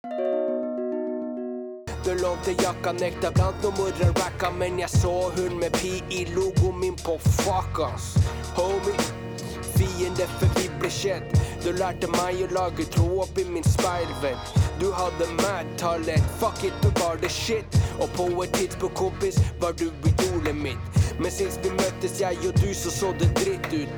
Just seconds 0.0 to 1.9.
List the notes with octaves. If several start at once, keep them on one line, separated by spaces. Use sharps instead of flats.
B3 F5
D#5
F#4 C#5
D#5
D#4
B3
B3
F#4
D#4
B3
B3
F#4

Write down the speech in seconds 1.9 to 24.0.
Du lånte jakka, nekta blant noen mora racka, men jeg så hun med pi i logoen min på fuck ass. Homie. Fiende for vi ble kjent. Du lærte meg å lage tro oppi min speilvenn. Du hadde mad talent, fuck it, du var det shit. Og på et tidspunkt, kompis, var du idolet mitt. Men sist vi møttes, jeg og du, så så det dritt ut.